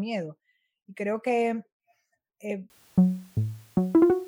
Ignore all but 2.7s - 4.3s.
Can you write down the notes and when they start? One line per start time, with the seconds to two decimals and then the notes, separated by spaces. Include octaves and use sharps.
2.98 F#3
3.37 A2
3.77 F#3
3.95 E4
4.02 F4
4.10 F#4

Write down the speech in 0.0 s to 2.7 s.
miedo. Y creo que eh,